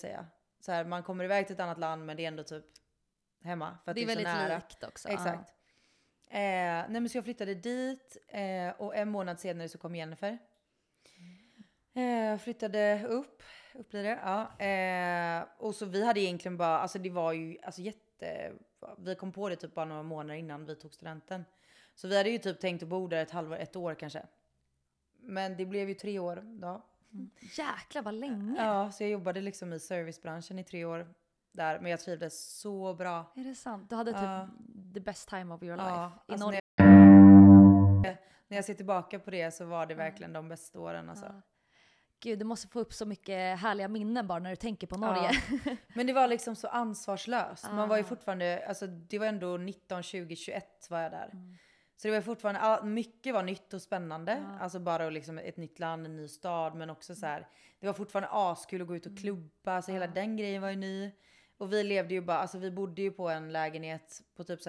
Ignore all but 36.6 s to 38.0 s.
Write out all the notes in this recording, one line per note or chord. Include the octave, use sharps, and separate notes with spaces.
G2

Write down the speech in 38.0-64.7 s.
När jag, när jag ser tillbaka på det så var det verkligen de bästa åren alltså. Ja. Gud, du måste få upp så mycket härliga minnen bara när du tänker på Norge. Ja. Men det var liksom så ansvarslöst. Man var ju Ah. fortfarande, alltså det var ändå 19, 20, 21 var jag där. Mm. Så det var fortfarande, mycket var nytt och spännande. Alltså bara liksom ett nytt land, en ny stad. Men också så här, det var fortfarande askul att gå ut Mm. och klubba. Så hela den grejen var ju ny. Och vi levde ju bara, alltså vi bodde ju på en lägenhet på typ så